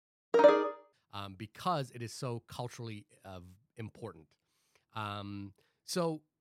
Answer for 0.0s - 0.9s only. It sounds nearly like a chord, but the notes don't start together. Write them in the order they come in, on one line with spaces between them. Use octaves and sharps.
A#4 D#4 D5 G#4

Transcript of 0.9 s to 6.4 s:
um, because it is so culturally uh, important. Um, so